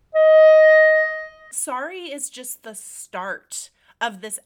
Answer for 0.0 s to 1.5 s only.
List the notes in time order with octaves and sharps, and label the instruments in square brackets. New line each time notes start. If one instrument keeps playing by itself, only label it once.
[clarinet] D#5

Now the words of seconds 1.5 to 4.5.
sorry is just the start of this